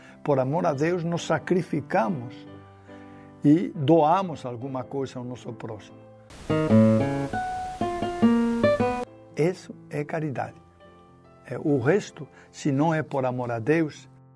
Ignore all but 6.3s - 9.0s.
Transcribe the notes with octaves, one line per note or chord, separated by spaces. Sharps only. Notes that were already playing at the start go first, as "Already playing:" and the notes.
D#3
A2
C#3
F#5
F4
F4
A#3
D5
B3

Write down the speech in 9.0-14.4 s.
Isso é caridade. É, o resto, se não é por amor a Deus,